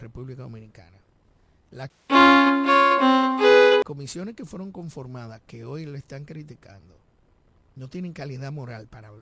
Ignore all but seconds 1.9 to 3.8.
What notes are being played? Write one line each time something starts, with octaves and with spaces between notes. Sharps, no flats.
C#4 F4
F4 C#5
C4
G#4 B4